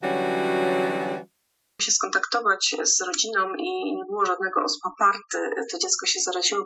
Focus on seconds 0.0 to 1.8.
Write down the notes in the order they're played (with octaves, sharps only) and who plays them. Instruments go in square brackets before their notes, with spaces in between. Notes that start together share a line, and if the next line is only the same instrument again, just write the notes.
[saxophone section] D3 E3 F#3 G3 C#4 F#4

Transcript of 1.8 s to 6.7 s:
się skontaktować z rodziną i nie było żadnego ospaparty. To dziecko się zaraziło